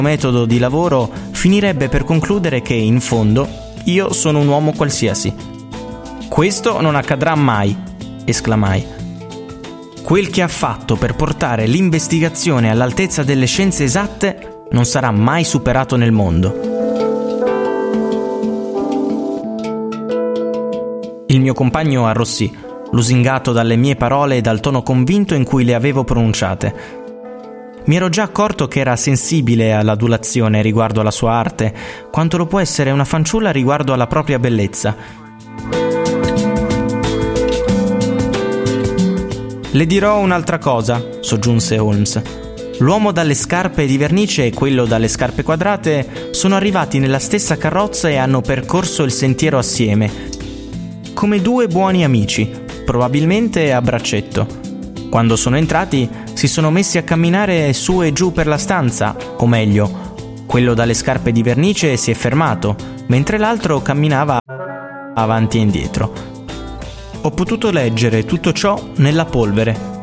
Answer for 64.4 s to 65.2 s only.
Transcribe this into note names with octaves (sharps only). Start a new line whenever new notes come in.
C3
F#3
C#4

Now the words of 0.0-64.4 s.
metodo di lavoro, finirebbe per concludere che, in fondo, io sono un uomo qualsiasi. Questo non accadrà mai, esclamai. Quel che ha fatto per portare l'investigazione all'altezza delle scienze esatte non sarà mai superato nel mondo. Il mio compagno arrossì lusingato dalle mie parole e dal tono convinto in cui le avevo pronunciate. Mi ero già accorto che era sensibile all'adulazione riguardo alla sua arte, quanto lo può essere una fanciulla riguardo alla propria bellezza. Le dirò un'altra cosa, soggiunse Holmes. L'uomo dalle scarpe di vernice e quello dalle scarpe quadrate sono arrivati nella stessa carrozza e hanno percorso il sentiero assieme, come due buoni amici, probabilmente a braccetto. Quando sono entrati si sono messi a camminare su e giù per la stanza, o meglio, quello dalle scarpe di vernice si è fermato, mentre l'altro camminava